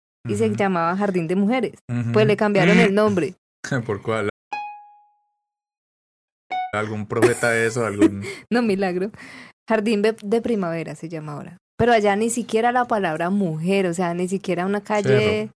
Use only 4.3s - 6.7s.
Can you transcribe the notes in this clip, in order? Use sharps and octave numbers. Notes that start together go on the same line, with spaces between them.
G#5
F#5